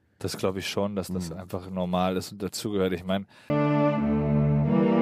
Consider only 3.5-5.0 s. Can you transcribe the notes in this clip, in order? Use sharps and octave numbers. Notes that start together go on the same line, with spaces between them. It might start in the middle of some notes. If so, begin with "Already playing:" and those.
Already playing: D3 A3 D4
D2 D3 A3
E3 G3 A#3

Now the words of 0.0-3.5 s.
Das glaube ich schon, dass Mhm. das einfach normal ist und dazugehört. Ich meine,